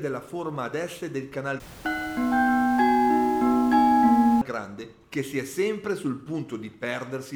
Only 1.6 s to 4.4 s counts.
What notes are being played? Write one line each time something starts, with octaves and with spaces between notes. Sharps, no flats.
D#4 F#5 F#6
B3
G5 G6
B3
F#4 G#5 G#6
D#4
B3
D#4 G#5 G#6
A#3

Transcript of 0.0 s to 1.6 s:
della forma ad S del Canal